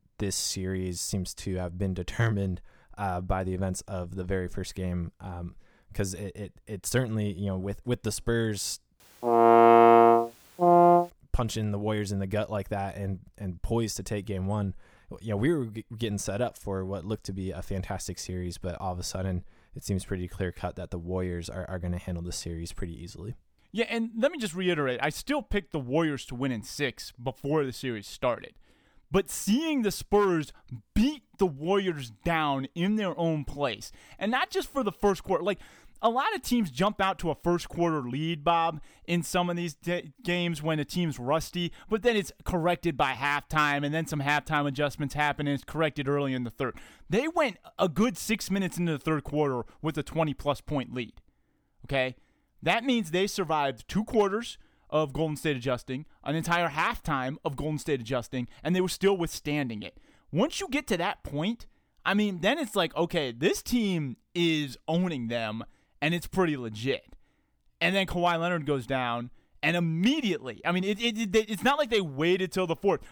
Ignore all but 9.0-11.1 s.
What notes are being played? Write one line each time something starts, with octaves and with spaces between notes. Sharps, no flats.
A#2
F3